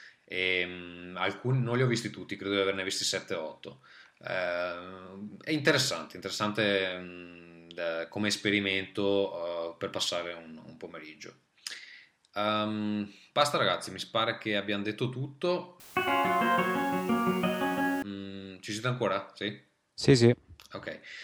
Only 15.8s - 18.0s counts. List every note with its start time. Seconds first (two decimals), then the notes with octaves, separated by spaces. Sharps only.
15.97 F#4
16.07 C#4 F4
16.25 F#3 F4
16.41 A#3 C5
16.58 F#3 C#5
16.75 C#4
16.92 F#3
17.09 A#3
17.27 F#3
17.43 F#3 D#5
17.61 C#4
17.78 C#4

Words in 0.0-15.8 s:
e mm, alcuni non li ho visti tutti, credo di averne visti 7-8. Eh, è interessante, interessante mm, come esperimento eh, per passare un, un pomeriggio. Ehm, basta ragazzi, mi pare che abbiamo detto tutto.